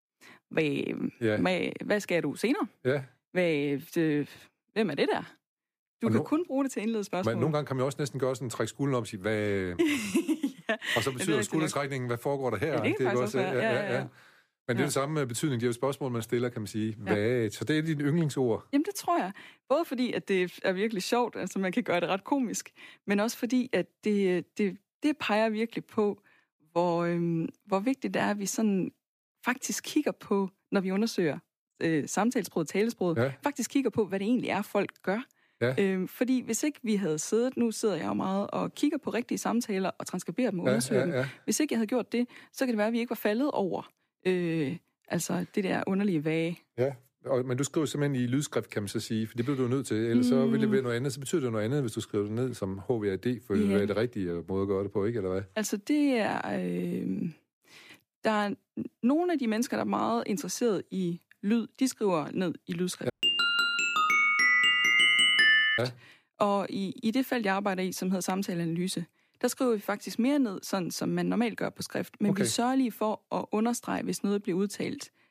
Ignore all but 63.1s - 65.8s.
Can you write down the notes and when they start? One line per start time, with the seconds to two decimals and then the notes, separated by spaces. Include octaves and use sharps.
63.23 F7
63.39 F6
63.59 F6
63.79 E7
63.96 D#6
64.10 C#7
64.39 B6
64.64 F7
64.85 C7
64.99 F#7
65.19 F#7
65.39 A6